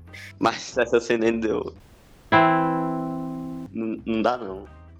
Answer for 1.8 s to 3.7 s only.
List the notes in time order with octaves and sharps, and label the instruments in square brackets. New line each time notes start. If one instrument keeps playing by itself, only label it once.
[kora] E3 C4 E4